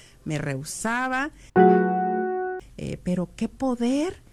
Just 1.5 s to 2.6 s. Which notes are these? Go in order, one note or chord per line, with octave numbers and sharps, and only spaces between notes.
F#3 A3 F4 F#4 G#4 B4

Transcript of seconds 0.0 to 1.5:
me rehusaba,